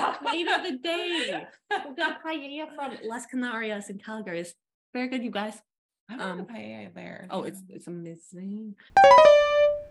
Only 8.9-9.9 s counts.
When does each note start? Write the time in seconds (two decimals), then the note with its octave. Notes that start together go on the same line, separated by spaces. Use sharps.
8.97 G5
9.04 C#5
9.11 B5
9.18 D#5
9.25 D5